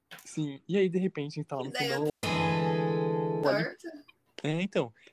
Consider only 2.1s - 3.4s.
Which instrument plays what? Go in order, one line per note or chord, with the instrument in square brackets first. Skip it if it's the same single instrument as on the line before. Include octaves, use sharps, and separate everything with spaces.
[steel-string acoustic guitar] D2 E3 G#3 G#4 A4 B4